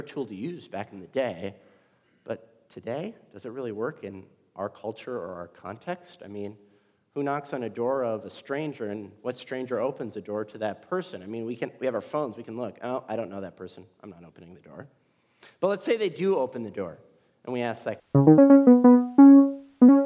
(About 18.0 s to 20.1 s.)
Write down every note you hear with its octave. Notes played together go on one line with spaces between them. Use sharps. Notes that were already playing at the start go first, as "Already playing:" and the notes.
C#3
D#3
C#4
C#4
B3
B3
C#4
B3
C#4